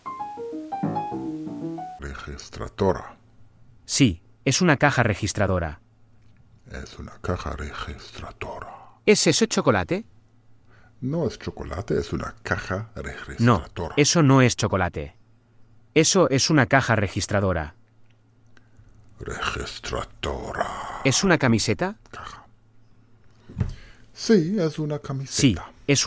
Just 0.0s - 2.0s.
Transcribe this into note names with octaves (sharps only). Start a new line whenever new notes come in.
C6
G#5
A#4
D#4
G5
A1
G#5
C2
D#3
A#1
E3
F#5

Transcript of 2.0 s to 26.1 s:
registradora. Sí, es una caja registradora. Es una caja registradora. ¿Es eso chocolate? No es chocolate, es una caja No, registradora. eso no es chocolate. Eso es una caja registradora. Registradora. ¿Es una camiseta? Caja. Sí, es una Sí, camiseta. es